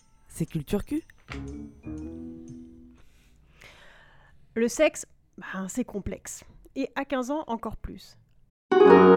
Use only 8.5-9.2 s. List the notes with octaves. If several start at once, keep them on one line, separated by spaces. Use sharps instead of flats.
F#4
G#4
F#2 F#4 A#4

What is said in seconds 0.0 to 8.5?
C'est culture cul. Le sexe, ben, c'est complexe. Et à 15 ans, encore plus.